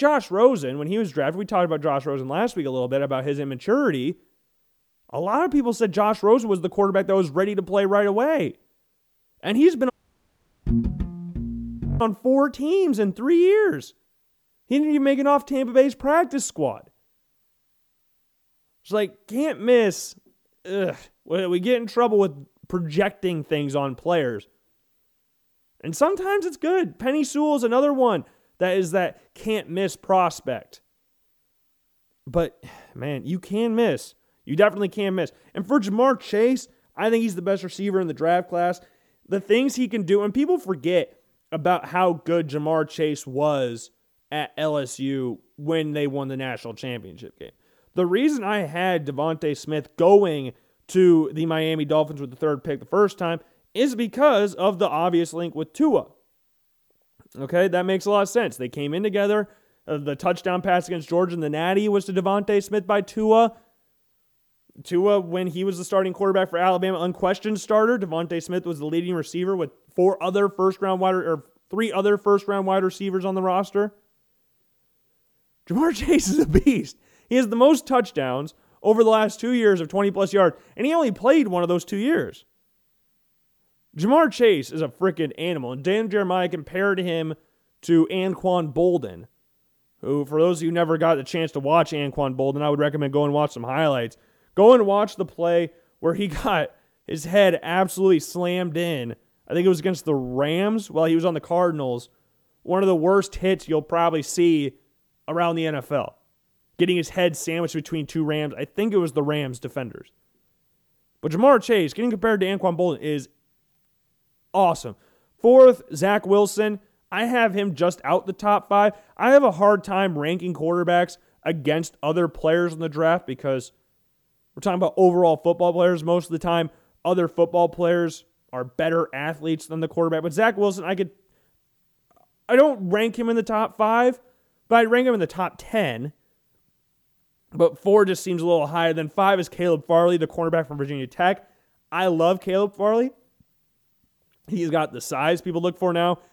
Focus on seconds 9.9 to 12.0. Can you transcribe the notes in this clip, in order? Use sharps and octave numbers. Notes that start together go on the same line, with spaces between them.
A#2 A#3
D3 F#3
F3
A#1
F#1